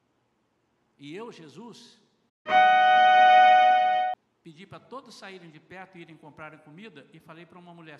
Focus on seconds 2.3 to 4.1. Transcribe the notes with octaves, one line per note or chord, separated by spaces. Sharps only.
D#5 F#5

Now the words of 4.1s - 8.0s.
pedi para todos saírem de perto e irem comprarem comida e falei para uma mulher